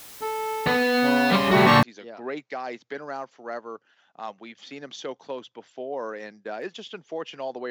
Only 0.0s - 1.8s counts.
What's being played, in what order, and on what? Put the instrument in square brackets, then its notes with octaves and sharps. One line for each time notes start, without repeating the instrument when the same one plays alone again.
[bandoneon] A4
[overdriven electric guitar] B3 B4
[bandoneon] C#3
[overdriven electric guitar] G3 C6
[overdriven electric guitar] C3 F#4 [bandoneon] G3 A3
[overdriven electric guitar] A#2 D3 [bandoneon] D4 C5 C#6